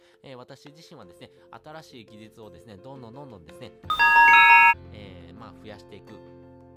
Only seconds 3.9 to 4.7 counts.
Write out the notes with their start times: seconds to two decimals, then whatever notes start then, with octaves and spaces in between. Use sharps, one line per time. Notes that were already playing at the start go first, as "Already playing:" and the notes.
Already playing: D#6
3.99 A#5 G#6
4.16 A#5
4.28 C#7
4.33 E6 D#7
4.50 A#5